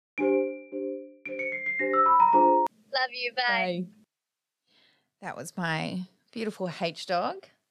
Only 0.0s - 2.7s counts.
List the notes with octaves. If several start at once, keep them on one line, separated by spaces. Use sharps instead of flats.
D4 G4 C5 D7
D4 G4 C5
D4 G4 C5 D7
C#7
C7
C7
D4 G4 C5 A#6
E6
B5
A#5
D4 F4 G#4 C5 A#5